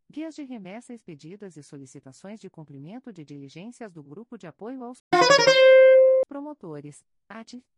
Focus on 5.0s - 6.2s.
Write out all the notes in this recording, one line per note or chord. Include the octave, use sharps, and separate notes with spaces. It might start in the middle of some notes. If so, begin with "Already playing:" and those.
F4
B4
C#5
A#4
C5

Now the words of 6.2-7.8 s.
Promotores, AT,